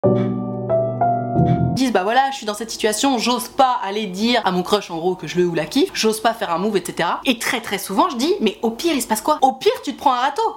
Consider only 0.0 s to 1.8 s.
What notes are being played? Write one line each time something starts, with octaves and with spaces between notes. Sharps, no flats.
B1 B2 G3 D5
E5
F5
F1 E2 B2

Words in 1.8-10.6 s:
disent bah voilà, je suis dans cette situation, j'ose pas aller dire à mon crush en gros que je le ou la kiffe, j'ose pas faire un move, etc. Et très très souvent je dis mais au pire il se passe quoi? Au pire tu te prends un râteau.